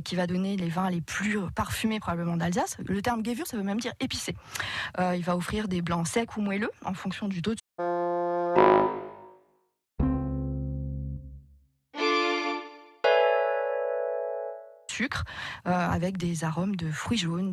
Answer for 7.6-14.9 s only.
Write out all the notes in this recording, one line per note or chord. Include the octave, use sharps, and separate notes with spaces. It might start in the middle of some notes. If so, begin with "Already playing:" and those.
F3
G#1 F#4 A#5 B5
C#2 C4
D4 F4 A4 D6
A4 B4 C#5 D5 E5 G#5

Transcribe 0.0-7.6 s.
qui va donner les vins les plus parfumés probablement d'Alsace. Le terme Gewürz, ça veut même dire épicé. Il va offrir des blancs secs ou moelleux en fonction du taux de